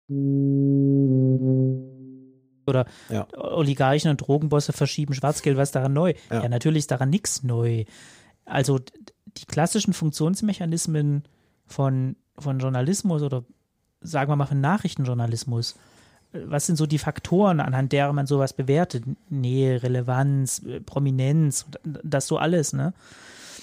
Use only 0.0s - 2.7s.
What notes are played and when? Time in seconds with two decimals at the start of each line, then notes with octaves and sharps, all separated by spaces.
0.11 C#3
1.07 C3
1.39 C3